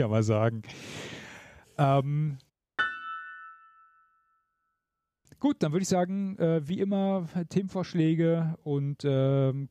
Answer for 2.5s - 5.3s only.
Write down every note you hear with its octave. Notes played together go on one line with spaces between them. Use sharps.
E6 F#6 A6